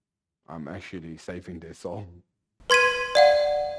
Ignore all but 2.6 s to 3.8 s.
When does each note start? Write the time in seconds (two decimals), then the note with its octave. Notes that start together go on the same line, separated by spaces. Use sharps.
2.70 B4 C6 G#6 B6 D#7
3.15 D5 F5 F#5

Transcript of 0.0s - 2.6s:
I'm actually saving their soul